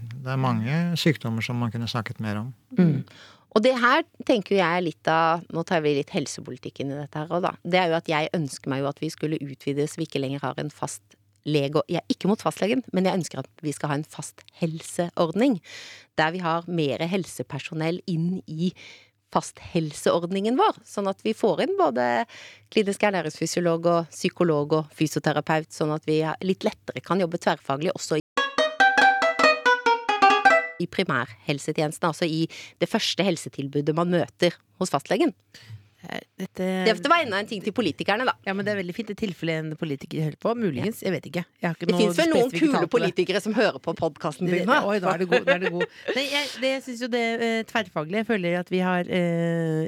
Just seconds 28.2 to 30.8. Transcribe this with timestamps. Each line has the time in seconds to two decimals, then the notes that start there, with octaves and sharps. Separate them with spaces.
28.37 C#5
28.58 D#5
28.80 G5
28.98 G#5
29.01 G5
29.22 E5
29.39 E5
29.43 D#5
29.66 B4
29.86 A#4
30.09 G#4
30.22 G4
30.30 G#4
30.45 G5
30.50 E5